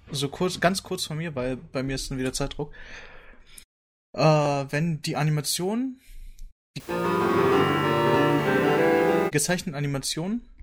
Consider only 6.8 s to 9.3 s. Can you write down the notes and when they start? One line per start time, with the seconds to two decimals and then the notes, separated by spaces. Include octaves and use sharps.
6.88 A#2 F3
7.05 G2
7.20 F2 A2
7.36 F2 C3
7.47 F2
7.52 G2 D3
7.68 A2
7.82 A#2
8.05 C3
8.14 D3
8.30 D3
8.39 A3
8.45 C3 G3
8.55 E3
8.62 D3 G3
8.77 E3
8.97 F3
9.08 G3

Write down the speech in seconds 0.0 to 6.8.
so kurz, ganz kurz von mir, weil bei mir ist dann wieder Zeitdruck. Äh, wenn die Animation, die